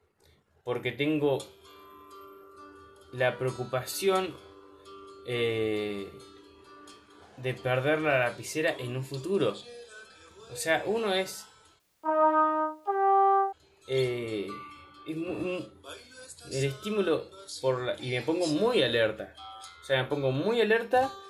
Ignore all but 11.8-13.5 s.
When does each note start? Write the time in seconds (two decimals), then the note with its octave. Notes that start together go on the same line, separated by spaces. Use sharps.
12.04 D#4
12.86 G4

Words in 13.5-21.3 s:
eh, el estímulo por y me pongo muy alerta. O sea, me pongo muy alerta